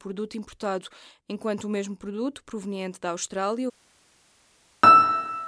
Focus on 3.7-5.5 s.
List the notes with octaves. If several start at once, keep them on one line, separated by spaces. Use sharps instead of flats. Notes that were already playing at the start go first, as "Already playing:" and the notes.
E6